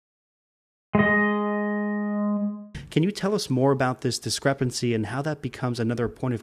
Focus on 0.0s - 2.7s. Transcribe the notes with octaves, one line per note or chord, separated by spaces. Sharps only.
G#3 D#5